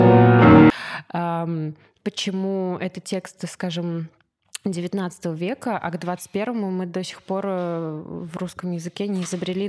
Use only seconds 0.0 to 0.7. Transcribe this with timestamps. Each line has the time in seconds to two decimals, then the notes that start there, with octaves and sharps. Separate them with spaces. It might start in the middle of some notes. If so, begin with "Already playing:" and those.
Already playing: A#2 F#3 B3
0.39 F#2 D#3 A#3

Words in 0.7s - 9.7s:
Почему это тексты, скажем, XIX века, а к 21 мы до сих пор э, в русском языке не изобрели